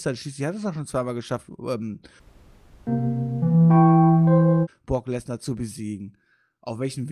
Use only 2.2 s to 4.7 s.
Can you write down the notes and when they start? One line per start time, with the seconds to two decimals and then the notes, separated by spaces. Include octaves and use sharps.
2.87 C3 A#3
3.42 E3
3.70 E4 G5 C#6
4.27 C5